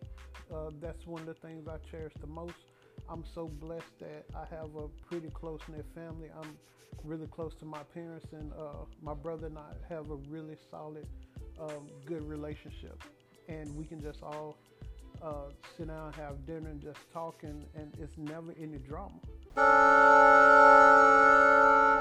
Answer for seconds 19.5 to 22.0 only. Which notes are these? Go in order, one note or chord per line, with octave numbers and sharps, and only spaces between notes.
C#4 D4 A4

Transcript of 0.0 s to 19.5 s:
Uh, that's one of the things I cherish the most. I'm so blessed that I have a pretty close knit family. I'm really close to my parents, and uh, my brother and I have a really solid, um, good relationship. And we can just all uh, sit down, have dinner, and just talk, and, and it's never any drama.